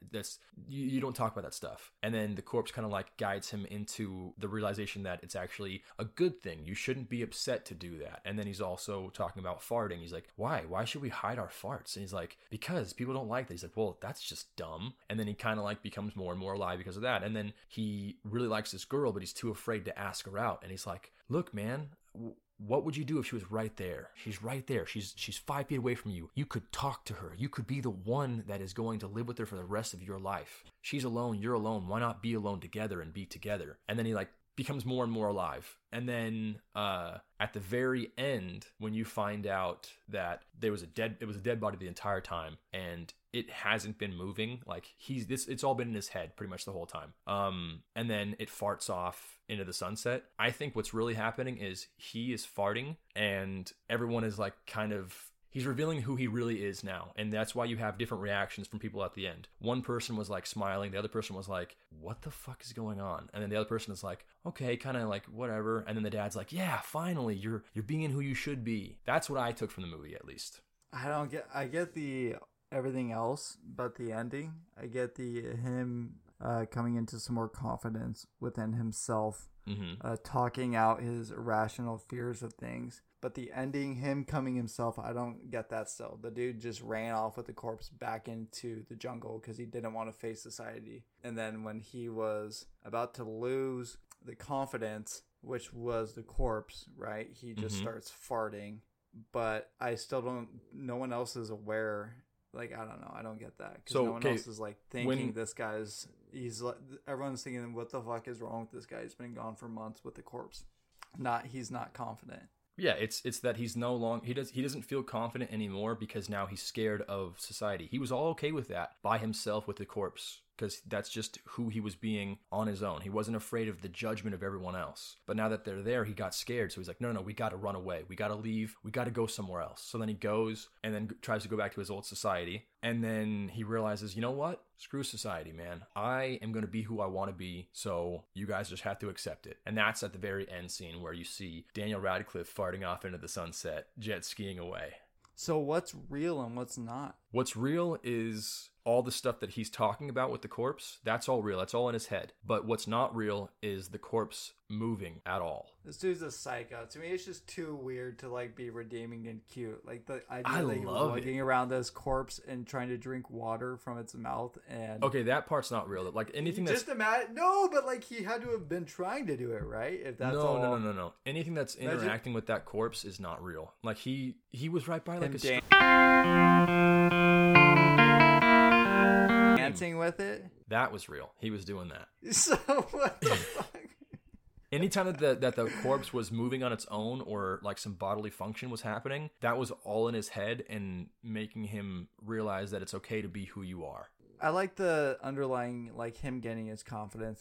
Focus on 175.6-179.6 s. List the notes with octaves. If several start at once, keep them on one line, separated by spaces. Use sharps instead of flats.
G4
C4 F4
F3
F3
F3
D3 F4
E4
A#3 F4
E4
A#3 E4
F4
G3
A#3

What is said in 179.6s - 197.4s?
dancing with it. That was real. He was doing that. So what the fuck? Anytime that the, that the corpse was moving on its own or like some bodily function was happening, that was all in his head and making him realize that it's okay to be who you are. I like the underlying like him getting his confidence.